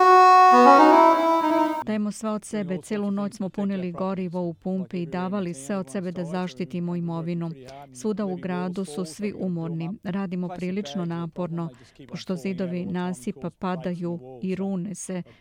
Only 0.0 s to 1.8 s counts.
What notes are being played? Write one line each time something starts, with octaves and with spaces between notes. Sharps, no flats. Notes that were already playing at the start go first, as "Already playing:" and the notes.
Already playing: F#4
B3
C#4
D#4
E4
E4
D#4
E4
D#4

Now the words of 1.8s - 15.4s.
Dajemo sve od sebe, celu noć smo punili gorivo u pumpi i davali sve od sebe da zaštitimo imovinu. Svuda u gradu su svi umorni, radimo prilično naporno, pošto zidovi nasipa padaju i rune se,